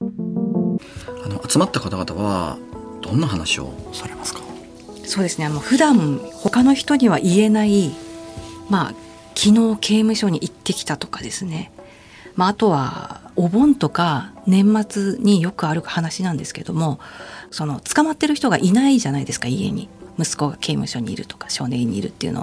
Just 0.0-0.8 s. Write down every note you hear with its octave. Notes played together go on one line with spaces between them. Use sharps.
G3 A#3
F3 A3
G3 A#3
F3 A3